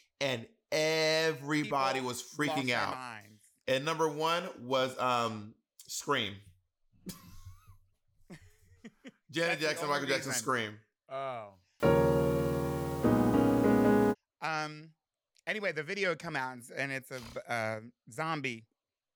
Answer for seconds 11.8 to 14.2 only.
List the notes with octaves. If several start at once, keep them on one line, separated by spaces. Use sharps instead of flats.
D#2 C#3 F3 A#4 C#5
B1 A#2 G#3 B3 D#4
A#3 C#4
G#3 B3
G#3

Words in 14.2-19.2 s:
Um. Anyway, the video come out and- it's a uh, zombie